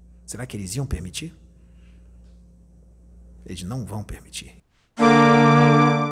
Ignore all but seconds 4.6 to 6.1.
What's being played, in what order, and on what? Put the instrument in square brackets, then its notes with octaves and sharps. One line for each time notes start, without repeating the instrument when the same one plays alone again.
[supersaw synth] D3 D6 [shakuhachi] A#3